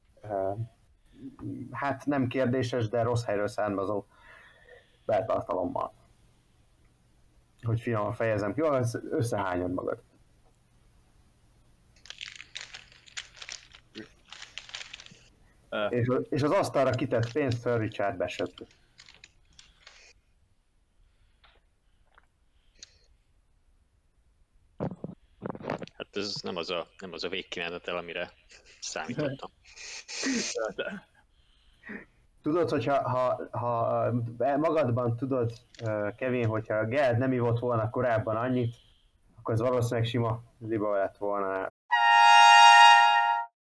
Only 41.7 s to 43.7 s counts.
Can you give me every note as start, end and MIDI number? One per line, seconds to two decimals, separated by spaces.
41.92 43.39 77
41.92 43.39 80
41.92 43.39 82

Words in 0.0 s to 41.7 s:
Hát nem kérdéses, de rossz helyről származó beltartalommal. Hogy finoman fejezem ki, összehányod magad. Ö, És, és az asztalra kitett pénzt Sir Richard besöpri. Hát ez nem az a, nem az a végkimenetel, amire számítottam. Tudod, hogyha ha, ha magadban tudod, ö, Kevin, hogyha Gerd nem ivott volna korábban annyit, akkor ez valószínűleg sima liba lett volna